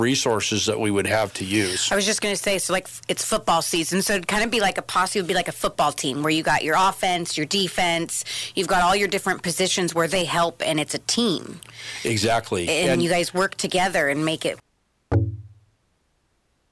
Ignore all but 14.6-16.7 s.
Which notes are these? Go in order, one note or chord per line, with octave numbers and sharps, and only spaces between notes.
F#2 A2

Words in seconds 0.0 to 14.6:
resources that we would have to use. I was just going to say, so like it's football season, so it'd kind of be like a posse would be like a football team where you got your offense, your defense, you've got all your different positions where they help, and it's a team. Exactly. And, and you guys work together and make it.